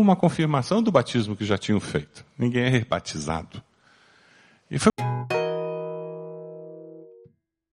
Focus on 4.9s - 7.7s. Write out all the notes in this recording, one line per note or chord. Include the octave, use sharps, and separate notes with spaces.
G2 B2 G#4
E3 F#4 A#4 D#5